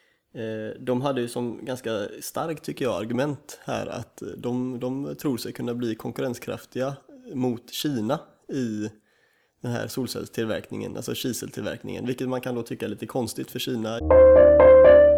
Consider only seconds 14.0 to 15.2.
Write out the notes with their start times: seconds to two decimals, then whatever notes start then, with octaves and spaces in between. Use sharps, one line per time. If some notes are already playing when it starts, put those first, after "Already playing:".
Already playing: D#2
14.10 C5
14.36 D5
14.60 C5
14.84 D5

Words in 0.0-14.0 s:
Eh, de hade ju som ganska starkt tycker jag argument här att de, de tror sig kunna bli konkurrenskraftiga mot Kina i den här solcellstillverkningen, alltså kiseltillverkningen, vilket man kan då tycka är lite konstigt för Kina